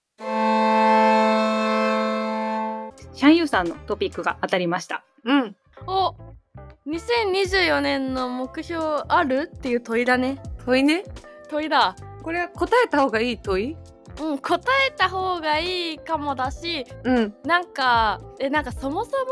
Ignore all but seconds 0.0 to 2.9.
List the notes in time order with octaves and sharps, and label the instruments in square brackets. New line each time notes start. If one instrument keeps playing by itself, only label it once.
[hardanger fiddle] A3 C5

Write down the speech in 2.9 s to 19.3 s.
シャンユーさんのトピックが当たりました。うん。お 2024年の目標ある？っていう問いだね。問いね。問いだこれは答えた方がいい問い？うん、答えた方がいいかもだし、うん、なんかえなんかそもそ